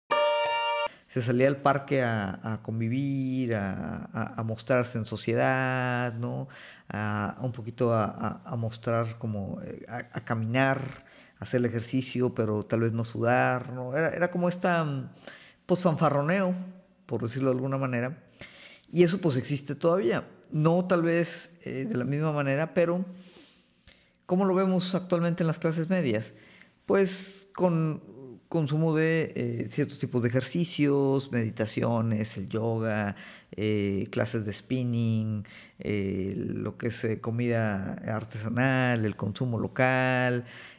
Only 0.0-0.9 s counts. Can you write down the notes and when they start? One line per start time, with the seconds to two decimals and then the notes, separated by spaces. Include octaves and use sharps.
0.11 A#4 D5
0.46 A#4